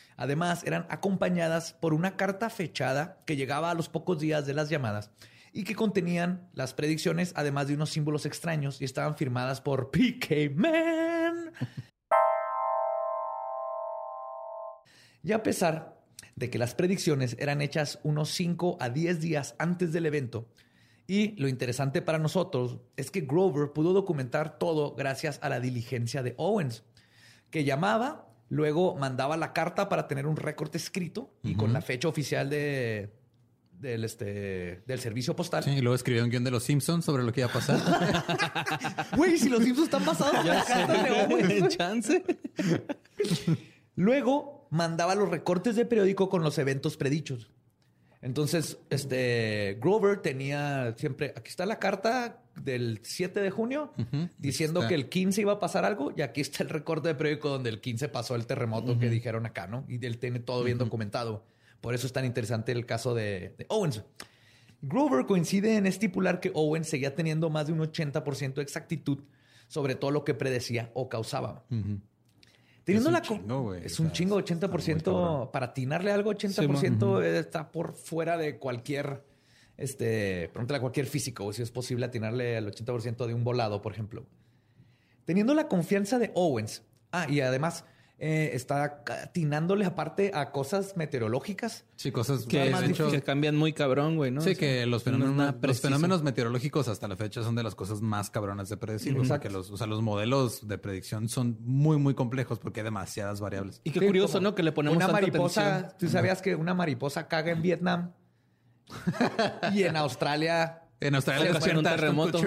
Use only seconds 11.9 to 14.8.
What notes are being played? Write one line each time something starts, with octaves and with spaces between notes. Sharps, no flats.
D#5 E5 G5 A5 A#5 C6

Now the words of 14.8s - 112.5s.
Y a pesar de que las predicciones eran hechas unos 5 a 10 días antes del evento, y lo interesante para nosotros es que Grover pudo documentar todo gracias a la diligencia de Owens, que llamaba, luego mandaba la carta para tener un récord escrito y con la fecha oficial de, del, este, del servicio postal. Sí, y luego escribió un guion de los Simpsons sobre lo que iba a pasar. Güey, si los Simpsons están de Owens. Chance. Luego mandaba los recortes de periódico con los eventos predichos. Entonces, este Grover tenía siempre, aquí está la carta del 7 de junio diciendo que el 15 iba a pasar algo y aquí está el recorte de periódico donde el 15 pasó el terremoto que dijeron acá, ¿no? Y él tiene todo bien documentado. Por eso es tan interesante el caso de, Owens. Grover coincide en estipular que Owens seguía teniendo más de un 80% de exactitud sobre todo lo que predecía o causaba. Teniendo es un la chingo, Es un chingo, 80%. Para atinarle algo, 80% está por fuera de cualquier. Este, pregúntale a cualquier físico si es posible atinarle al 80% de un volado, por ejemplo. Teniendo la confianza de Owens. Ah, y además, eh, está atinándole aparte a cosas meteorológicas. Sí, cosas que, cambian muy cabrón, güey, ¿no? Sí, que los fenómenos, los fenómenos meteorológicos hasta la fecha son de las cosas más cabronas de predecir. O sea, que los, o sea, los modelos de predicción son muy, muy complejos porque hay demasiadas variables. Y qué curioso, ¿no? Que le ponemos una mariposa. ¿Tú sabías que una mariposa caga en Vietnam? y en Australia en Australia es un terremoto.